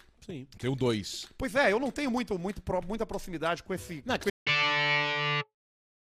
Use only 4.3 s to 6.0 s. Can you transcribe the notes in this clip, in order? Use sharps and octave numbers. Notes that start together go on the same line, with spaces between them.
A4 D5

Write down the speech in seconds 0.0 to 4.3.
Sim. Tenho dois. Pois é, eu não tenho muito, muito, muita proximidade com esse, Não, é que com